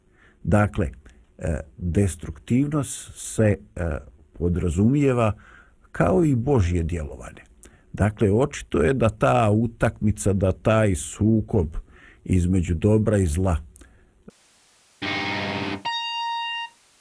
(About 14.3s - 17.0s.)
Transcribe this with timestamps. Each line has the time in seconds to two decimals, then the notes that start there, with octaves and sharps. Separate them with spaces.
15.02 G2 D#4
15.85 A#5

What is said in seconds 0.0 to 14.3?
Dakle, e, destruktivnost se e, podrazumijeva kao i Božje djelovanje. Dakle, očito je da ta utakmica, da taj sukob između dobra i zla